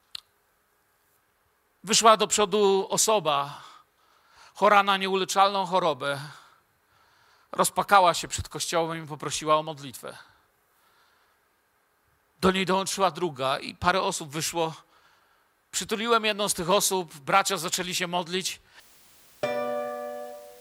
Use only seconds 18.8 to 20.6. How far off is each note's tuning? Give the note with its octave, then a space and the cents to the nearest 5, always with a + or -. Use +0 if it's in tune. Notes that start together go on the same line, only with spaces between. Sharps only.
B3 -15 D5 +5